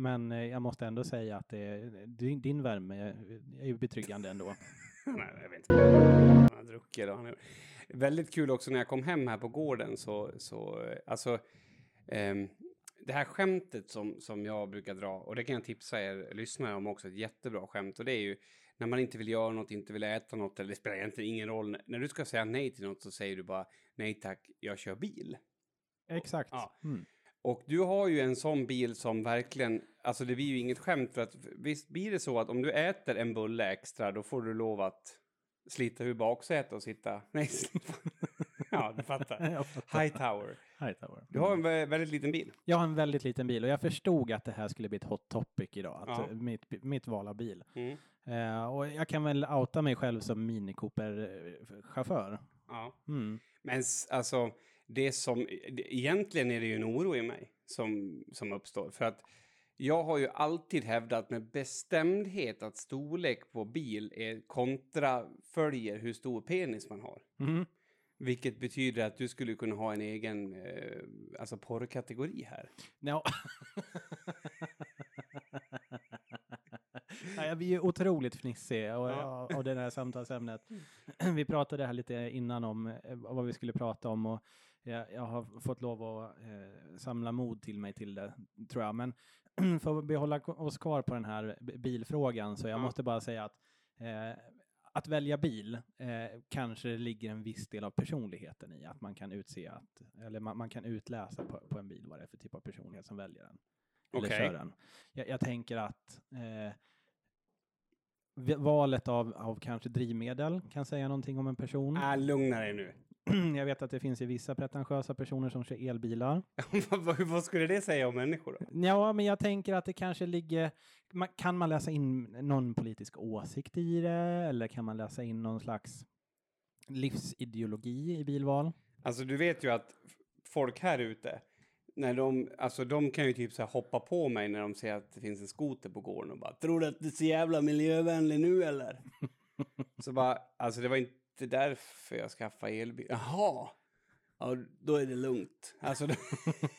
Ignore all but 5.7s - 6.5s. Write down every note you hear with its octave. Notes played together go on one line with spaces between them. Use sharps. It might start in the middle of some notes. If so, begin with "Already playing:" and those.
Already playing: F2 C#3 F3 A#3 F4 B4
C#5
D#4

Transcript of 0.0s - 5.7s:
men eh, jag måste ändå säga att det, din, din värme är, är ju betryggande ändå. Jag vet inte